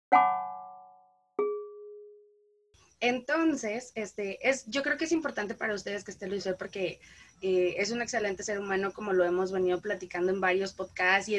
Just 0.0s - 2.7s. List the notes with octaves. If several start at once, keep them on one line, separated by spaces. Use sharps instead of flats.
C#5 F#5 G#5 A5 B5 D6
G#4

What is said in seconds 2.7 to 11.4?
Entonces, este, es, yo creo que es importante para ustedes que esté Luis porque eh, es un excelente ser humano, como lo hemos venido platicando en varios podcasts y